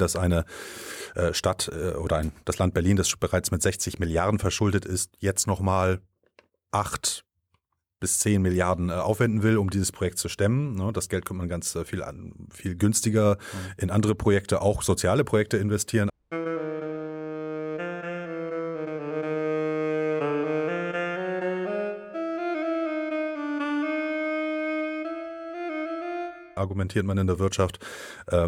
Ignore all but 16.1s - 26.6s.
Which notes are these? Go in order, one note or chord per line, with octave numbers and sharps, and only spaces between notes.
E3
E3
D#3
D#3
F3
F3
E3
E3
D#3
D#3
D3
D#3
D#3
D3
D#3
F3
F3
F#3
F#3
G#3
E4
F4
D#4
E4
D#4
D#4
D4
D4
D#4
E4
F4
D#4
E4
F4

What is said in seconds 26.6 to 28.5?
argumentiert man in der Wirtschaft.